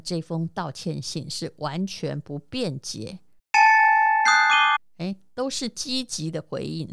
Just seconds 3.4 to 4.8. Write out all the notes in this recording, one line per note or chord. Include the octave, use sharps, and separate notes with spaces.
G#5 A5 A6 C#7 D#7 E7
D#6 F#6 G6 C7
D6 D#7 G7